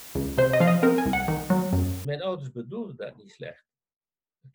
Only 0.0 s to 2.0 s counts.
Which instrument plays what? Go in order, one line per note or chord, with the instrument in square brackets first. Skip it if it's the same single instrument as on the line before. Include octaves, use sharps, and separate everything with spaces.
[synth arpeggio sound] C#2
C3 C5
D#5
F3 F5
D#5
C4 A#4
G#5
C2
F#5
D#3
F#3
F#2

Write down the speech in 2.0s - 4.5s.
mijn ouders bedoelden dat niet slecht. Ik